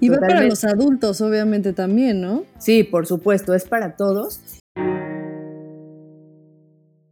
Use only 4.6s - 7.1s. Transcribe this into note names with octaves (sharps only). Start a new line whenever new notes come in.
D#3 F#3